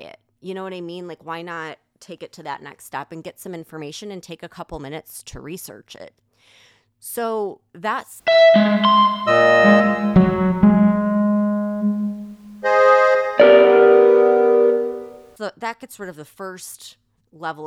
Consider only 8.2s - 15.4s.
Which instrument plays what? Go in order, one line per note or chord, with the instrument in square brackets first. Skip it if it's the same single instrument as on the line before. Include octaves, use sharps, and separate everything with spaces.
[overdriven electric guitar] E5
G#3
C6
[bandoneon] A#2 D#5 E6
[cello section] G#3
[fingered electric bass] F#3
G#3
[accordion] G#4 C5 D#5
[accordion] B3 [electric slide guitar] G4 A#4 D5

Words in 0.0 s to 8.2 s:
it? You know what I mean? Like, why not take it to that next step and get some information and take a couple minutes to research it? So that's